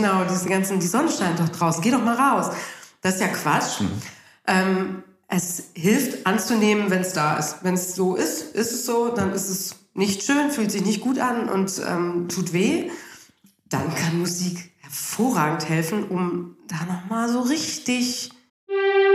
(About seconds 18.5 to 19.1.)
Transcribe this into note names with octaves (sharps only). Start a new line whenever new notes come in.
G4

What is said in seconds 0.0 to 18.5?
Genau, diese ganzen, die Sonne scheint doch draußen, geh doch mal raus. Das ist ja Quatsch. Mhm. Ähm, es hilft anzunehmen, wenn es da ist. Wenn es so ist, ist es so, dann ist es nicht schön, fühlt sich nicht gut an und ähm, tut weh. Dann kann Musik hervorragend helfen, um da nochmal so richtig